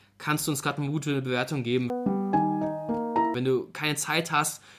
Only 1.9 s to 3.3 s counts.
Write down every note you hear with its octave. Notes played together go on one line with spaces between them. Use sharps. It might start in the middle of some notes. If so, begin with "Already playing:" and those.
Already playing: B3
G3
D#3 G#5
D#4
A#3
E4 A#5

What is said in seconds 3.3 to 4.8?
Wenn du keine Zeit hast,